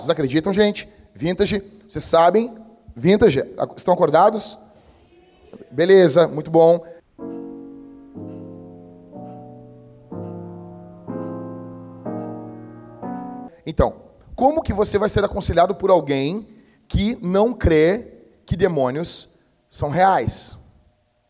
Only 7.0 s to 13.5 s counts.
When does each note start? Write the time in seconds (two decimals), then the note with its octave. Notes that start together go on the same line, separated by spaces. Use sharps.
7.19 C#3 F#3 A#3 C#4 E4
8.15 G#2 F3 A3 C4 D#4
9.13 B2 F#3 A3 D4
10.10 G#2 F3 A#3
11.07 A2 F3 G#3 C4
12.05 A#2 F#3 A#3 D#4 G#4
13.02 C#3 F#3 B3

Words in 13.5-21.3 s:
Então, como que você vai ser aconselhado por alguém que não crê que demônios são reais?